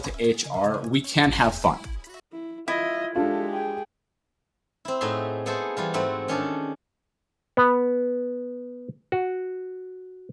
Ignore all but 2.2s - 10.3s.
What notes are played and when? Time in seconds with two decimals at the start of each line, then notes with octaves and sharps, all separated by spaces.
2.32 E4
2.68 E4 F4 D#5 E5
3.15 G#3 D4 F4 G4 A4
3.50 G#4 G5
4.85 C4 E4
5.01 A2 D#4 F#4 G#4 E5 C6
5.46 B3 E4 G#4 A4 C5
5.77 E3 G3 F4
5.94 G#2 A3 C4 E4 F#4
6.28 D#3 C#4 D4 G#4 A4
7.57 B3
9.12 F#4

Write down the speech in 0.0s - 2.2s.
to HR, we can't have fun.